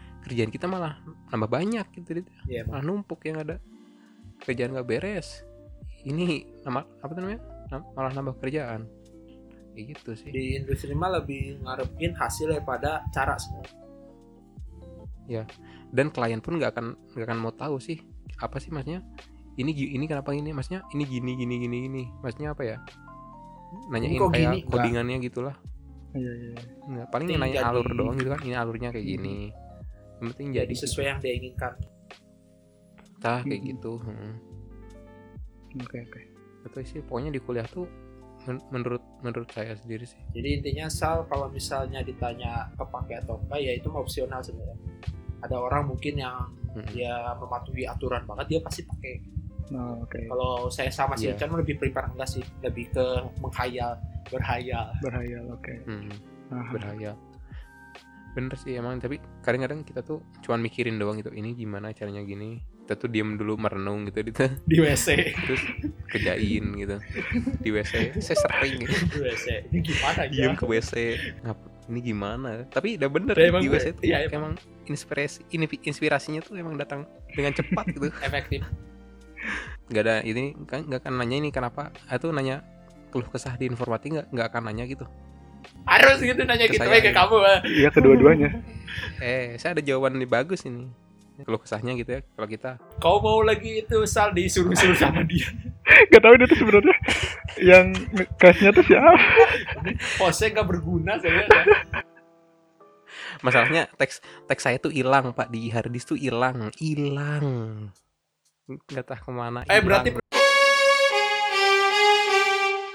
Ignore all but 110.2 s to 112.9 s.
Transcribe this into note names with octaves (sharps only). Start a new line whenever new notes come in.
C#5
G#4
G4
G#4
G4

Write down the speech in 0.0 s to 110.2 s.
kerjaan kita malah nambah banyak gitu emang malah numpuk yang ada. Kerjaan nggak beres. Ini nama apa namanya? Nam- malah nambah kerjaan. Kayak gitu sih. Di industri mah lebih ngarepin hasil daripada cara sebenarnya dan klien pun nggak akan nggak akan mau tahu sih apa sih maksudnya? Ini ini kenapa ini? Maksudnya ini gini gini gini gini. Maksudnya apa ya? Nanyain kok kayak gini? Codingannya gitulah Iya iya. nggak paling nanya jadi- alur doang gitu kan ini alurnya kayak gini yang penting jadi jadi sesuai yang dia inginkan tah kayak Hmm. gitu hmm. Oke oke. itu sih pokoknya di kuliah tuh men- menurut menurut saya sendiri sih jadi intinya sal kalau misalnya ditanya kepake atau enggak ya itu opsional sebenarnya ada orang mungkin yang Mm-mm. dia mematuhi aturan banget dia pasti pakai Nah, oke. kalau saya sama si Iya. Chan mah lebih prepare enggak sih? Lebih ke menghayal berhayal. Berhayal oke. Hmm, Aha. berhayal. Bener sih emang tapi kadang-kadang kita tuh cuman mikirin doang gitu ini gimana caranya gini? Kita tuh diem dulu merenung gitu gitu di WC terus kerjain gitu. Di WC saya sering gitu. di WC ini gimana ya diem ke WC ngap ini gimana? Tapi udah bener Ya, emang di WC tuh iya, emang. inspirasi ini inspirasinya tuh emang datang dengan cepat gitu. Efektif nggak ada ini kan nggak akan nanya ini kenapa atau nanya keluh kesah di informatika nggak nggak akan nanya gitu harus gitu nanya Ke gitu saya. ke kamu ah. Iya kedua-duanya. eh saya ada jawaban yang bagus ini keluh kesahnya gitu ya kalau kita kau mau lagi itu sal disuruh-suruh sama dia Gak tahu dia tuh sebenarnya yang cashnya tuh siapa? pose gak berguna sebenarnya masalahnya teks teks saya tuh hilang pak di hard disk tuh hilang hilang nggak tahu ke mana eh berarti hilang.